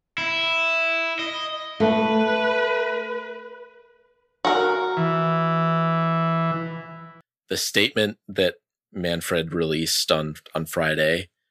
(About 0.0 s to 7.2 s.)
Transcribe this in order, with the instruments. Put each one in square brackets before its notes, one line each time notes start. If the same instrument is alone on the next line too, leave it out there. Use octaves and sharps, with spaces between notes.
[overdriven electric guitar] E4
D#5
[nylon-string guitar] A3 [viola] B4
[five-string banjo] F#4 A#4
[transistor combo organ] E3